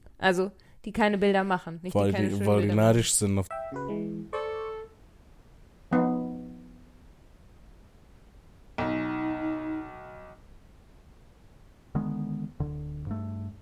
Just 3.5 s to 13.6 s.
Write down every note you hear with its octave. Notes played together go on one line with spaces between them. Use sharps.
E5 G5
C#3 F#4 B4
E3 G#3
A4 C5 D5 C#6
F3 B3 D#4
B1 D#4
D3 D#3 G#3 B3
D1 D3
G2 A3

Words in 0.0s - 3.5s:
Also, die keine Bilder machen, nicht Weil die keine die, schönen weil die neidisch sind auf